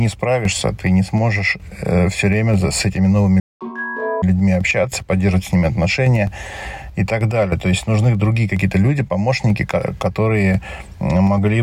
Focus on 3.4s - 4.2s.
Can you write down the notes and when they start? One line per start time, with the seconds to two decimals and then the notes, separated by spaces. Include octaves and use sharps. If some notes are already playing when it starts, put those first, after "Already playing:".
3.61 A#3 F#4 A#5 C#6
3.76 A#5 B5 G#6
3.96 C4 A4 B4 D#5 E5 B5